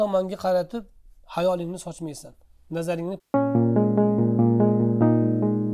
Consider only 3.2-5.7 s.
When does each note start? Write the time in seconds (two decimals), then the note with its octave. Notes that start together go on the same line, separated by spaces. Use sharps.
3.34 A#2 C#4
3.55 A#2
3.76 G#3
3.97 G#3
4.18 A#2
4.39 A#2
4.60 G#3
4.80 A#2
5.01 A#2 D#4
5.22 G#3
5.43 G#3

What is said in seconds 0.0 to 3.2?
tomonga qaratib hayolingni sochmaysan. Nazaringni